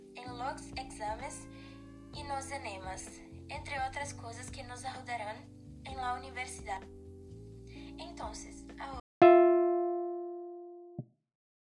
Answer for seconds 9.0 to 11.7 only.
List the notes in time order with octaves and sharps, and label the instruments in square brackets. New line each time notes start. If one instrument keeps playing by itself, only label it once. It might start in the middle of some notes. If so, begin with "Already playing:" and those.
[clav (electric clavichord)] F4 E5